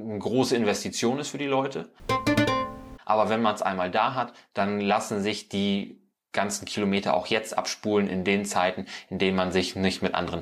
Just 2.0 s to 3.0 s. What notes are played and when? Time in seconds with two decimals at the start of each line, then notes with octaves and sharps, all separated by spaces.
2.09 C4
2.27 D4
2.37 D4
2.47 C4